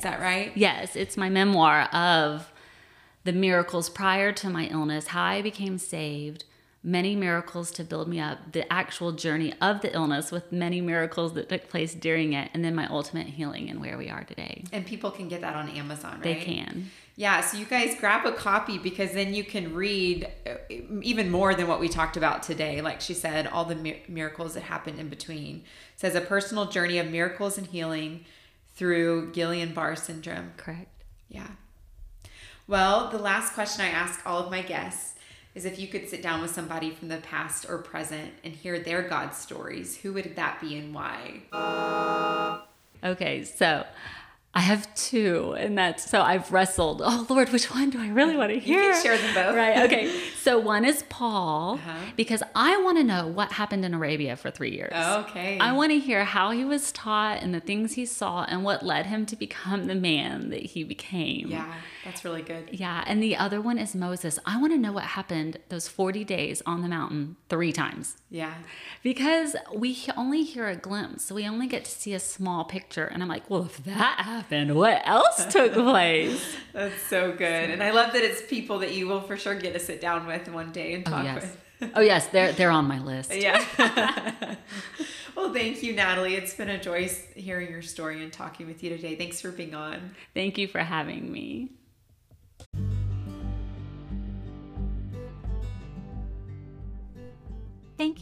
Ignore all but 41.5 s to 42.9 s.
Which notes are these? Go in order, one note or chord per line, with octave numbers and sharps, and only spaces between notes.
F2 E3 G#3 D#6 F6